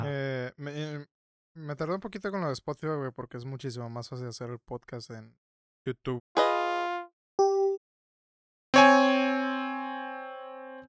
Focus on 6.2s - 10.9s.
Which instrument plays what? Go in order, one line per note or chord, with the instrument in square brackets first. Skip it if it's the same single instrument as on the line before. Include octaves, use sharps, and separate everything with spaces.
[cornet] F4 [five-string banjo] G#4 B4 D#5
[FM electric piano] G4
[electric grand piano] C4 C#5 G#5